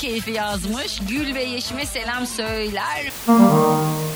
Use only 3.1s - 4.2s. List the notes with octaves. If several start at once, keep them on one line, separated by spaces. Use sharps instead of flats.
A#3
G3
D#3